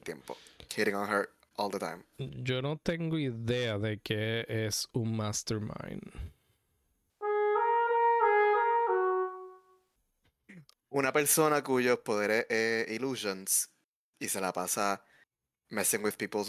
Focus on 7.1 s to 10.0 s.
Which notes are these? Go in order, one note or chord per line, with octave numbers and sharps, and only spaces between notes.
G#4
A#4
A#4
G#4
A#4
F#4